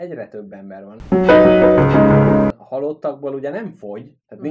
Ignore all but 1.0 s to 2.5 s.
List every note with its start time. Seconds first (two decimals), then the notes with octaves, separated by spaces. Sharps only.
1.12 F#3
1.29 D#4 B4
1.45 F#3
1.62 D#4 B4
1.77 C#2
1.93 C#3 G#3 D#4
2.10 C#2
2.27 C#3 G#3 D#4